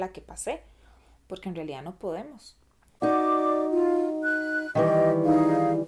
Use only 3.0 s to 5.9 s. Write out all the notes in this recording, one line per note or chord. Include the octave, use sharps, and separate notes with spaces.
D#4 F#4 D5 D6
F4
F#6
D#3 E3 G3 G4 D#5
D#4 G#4 F5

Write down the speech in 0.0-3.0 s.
la que pasé, porque en realidad no podemos.